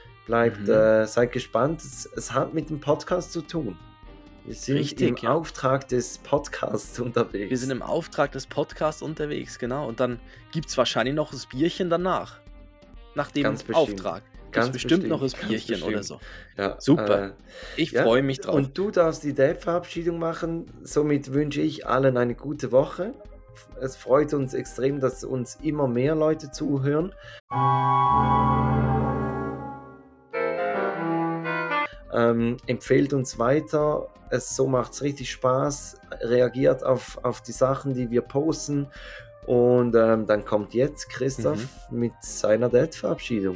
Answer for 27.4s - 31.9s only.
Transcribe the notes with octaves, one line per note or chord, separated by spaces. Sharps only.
C3 G#5 B5 C#6
D2 C3
C2 C#4
E2 E4 A4 A#4 C5
G#2 G#3 C4 F5
B2 D#3 G3
E3
D#4 F4 B4
D4